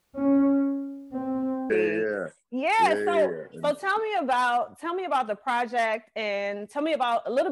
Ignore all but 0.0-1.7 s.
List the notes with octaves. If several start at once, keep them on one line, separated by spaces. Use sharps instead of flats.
C#4
C4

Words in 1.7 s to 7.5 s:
Yeah, yeah. yeah. so yeah. so tell me about tell me about the project and tell me about a little